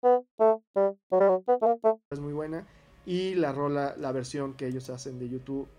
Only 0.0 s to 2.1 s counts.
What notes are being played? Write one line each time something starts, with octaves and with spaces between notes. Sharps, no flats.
B3
A3
G3
F#3
G3
F#3
B3
A3
A#3
A3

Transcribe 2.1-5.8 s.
es muy buena. Y la rola, la versión que ellos hacen de YouTube